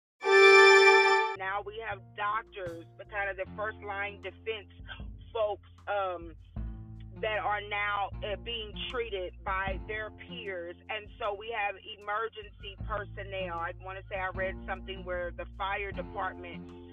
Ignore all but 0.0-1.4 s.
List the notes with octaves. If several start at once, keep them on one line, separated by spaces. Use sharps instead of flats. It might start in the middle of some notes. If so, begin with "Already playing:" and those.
G4 A4 D6 A6 D7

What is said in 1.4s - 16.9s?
Now we have doctors, the kind of the first line defense folks. Um, that are now uh, being treated by their peers. And so we have emergency personnel. I want to say I read something where the fire department,